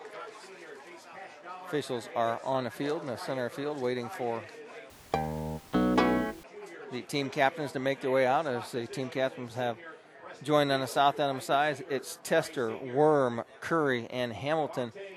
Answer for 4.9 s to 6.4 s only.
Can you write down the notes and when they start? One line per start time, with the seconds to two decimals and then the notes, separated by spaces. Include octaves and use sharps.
5.14 D#2 G5
5.74 B1 F#3
5.98 E3 A3 C#4 F#4 B4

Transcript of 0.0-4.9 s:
Officials are on the field in the center field waiting for